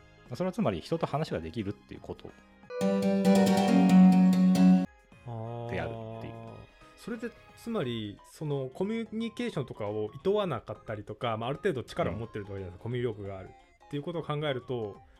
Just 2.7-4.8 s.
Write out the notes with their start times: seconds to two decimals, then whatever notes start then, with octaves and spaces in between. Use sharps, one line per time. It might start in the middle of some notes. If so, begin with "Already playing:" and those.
Already playing: B4 D5
2.81 G3
3.02 G3
3.25 G3 B4 D5
3.35 F#4 A#4
3.46 G3 F#4 A#4
3.57 E4 G4
3.68 F#3 A#3 C#4
3.89 F#3
4.12 F#3
4.33 F#3
4.55 F#3 C#4 E4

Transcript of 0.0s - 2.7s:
それはつまり人と話ができるっていうこと